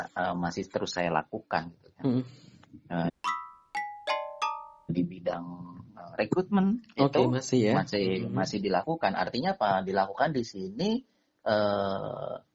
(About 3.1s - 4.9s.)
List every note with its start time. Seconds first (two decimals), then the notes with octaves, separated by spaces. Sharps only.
3.24 B5 C#6 D#6 E6 B6
3.75 G#5 B6
4.07 D5 D#5 G5 A5 C6 C7
4.42 A5 A#5 D6 D#6